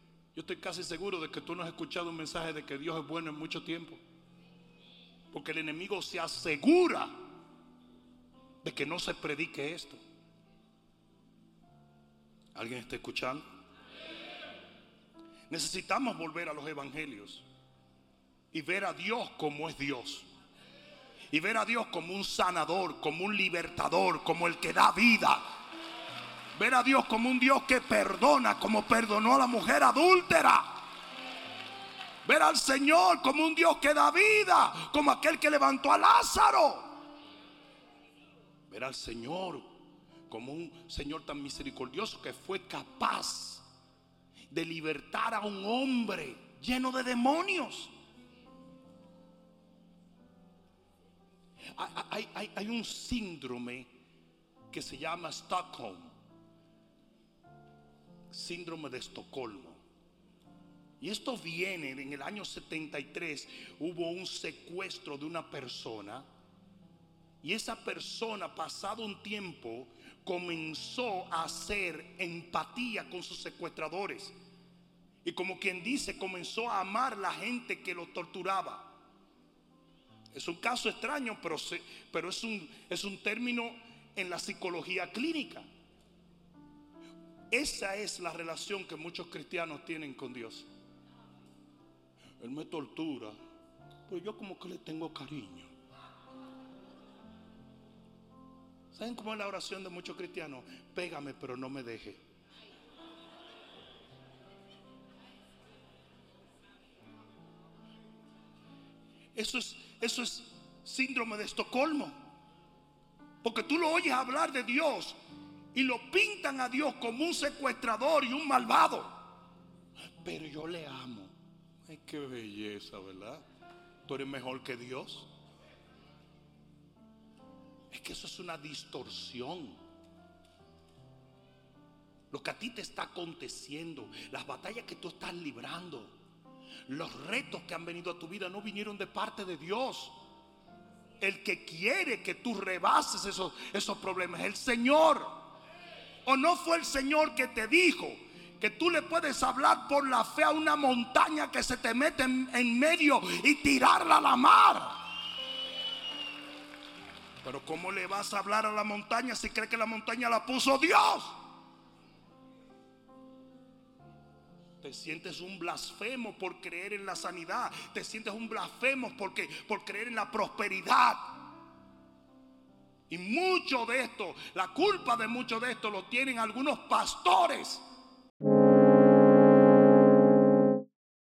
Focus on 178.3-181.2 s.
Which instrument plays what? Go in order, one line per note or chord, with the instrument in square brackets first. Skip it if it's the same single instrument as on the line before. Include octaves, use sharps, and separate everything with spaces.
[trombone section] D3 G#3 C4 C#4